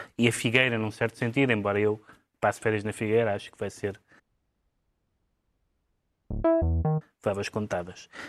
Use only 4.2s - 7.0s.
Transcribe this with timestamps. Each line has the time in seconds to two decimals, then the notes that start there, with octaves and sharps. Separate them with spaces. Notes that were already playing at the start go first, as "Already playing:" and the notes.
6.30 D1
6.44 E4
6.62 E2
6.85 D#3